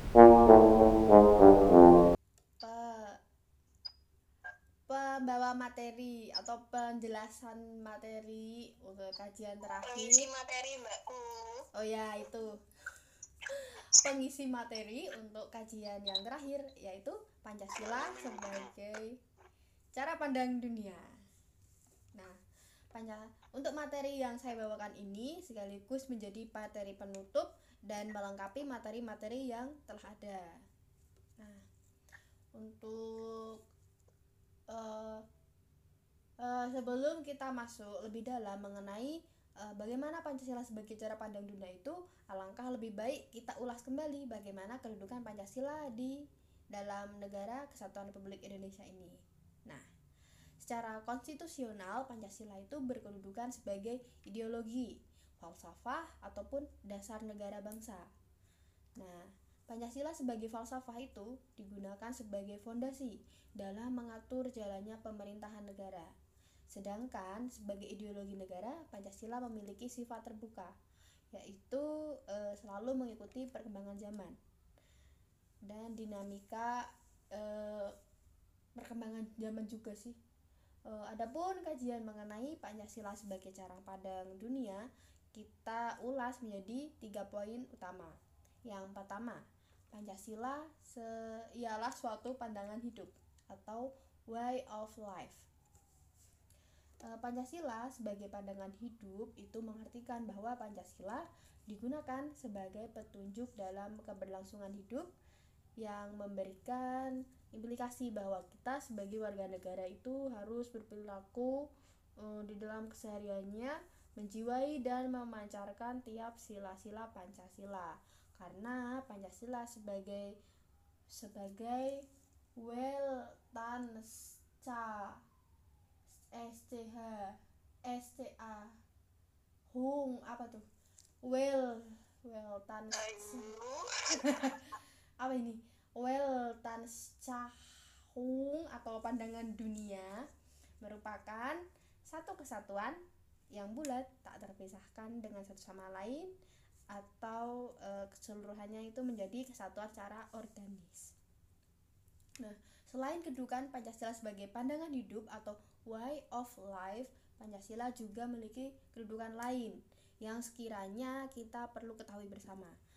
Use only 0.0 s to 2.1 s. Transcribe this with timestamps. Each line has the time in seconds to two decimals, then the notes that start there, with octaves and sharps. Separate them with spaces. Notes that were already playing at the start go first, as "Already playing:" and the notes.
0.16 A#2
0.47 A2
0.78 A2
1.09 G#2
1.39 G2
1.71 F2